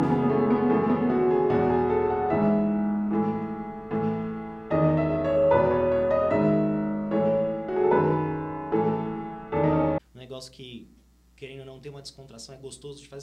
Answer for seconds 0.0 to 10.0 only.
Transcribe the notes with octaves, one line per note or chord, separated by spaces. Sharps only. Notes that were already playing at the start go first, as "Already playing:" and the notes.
Already playing: F#2 C#3 E3 B3
B3
B3
A3
B3
F#2 E3 A3
B3
F#4
G#4
E2 B2 F#4
G#4
A4
F#5
G#2 E3 E5
A2 E3
A2 E3
E2 D#3 D#5
E5
C#5
E2 B2 B4
C#5
C#5
D#5
G#2 D#3 E5
A2 E3 C#5
F#4
G#4
A4
F#2 D#3 B4
A2 E3 A4
E2 D#3 A4
D#4
C#4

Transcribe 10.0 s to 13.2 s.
Um negócio que, querendo ou não, tem uma descontração, é gostoso de fazer.